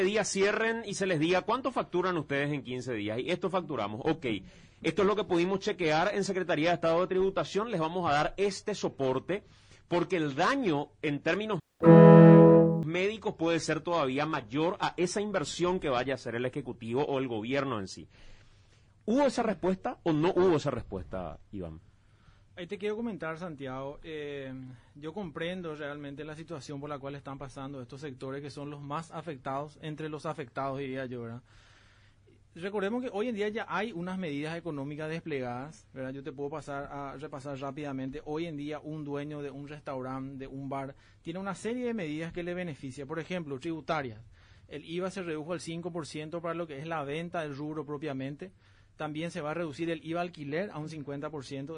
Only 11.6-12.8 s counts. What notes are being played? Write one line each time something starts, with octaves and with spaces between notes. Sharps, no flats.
E2 E3 G#3 E4 B4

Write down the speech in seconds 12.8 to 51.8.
médicos puede ser todavía mayor a esa inversión que vaya a hacer el Ejecutivo o el gobierno en sí. ¿Hubo esa respuesta o no hubo esa respuesta, Iván? Ahí te quiero comentar, Santiago. eh, yo comprendo realmente la situación por la cual están pasando estos sectores que son los más afectados, entre los afectados, diría yo, ¿verdad? Recordemos que hoy en día ya hay unas medidas económicas desplegadas, ¿verdad? Yo te puedo pasar a repasar rápidamente. Hoy en día un dueño de un restaurante, de un bar, tiene una serie de medidas que le beneficia. Por ejemplo, tributarias. El IVA se redujo al 5% para lo que es la venta del rubro propiamente. También se va a reducir el IVA alquiler a un 50%,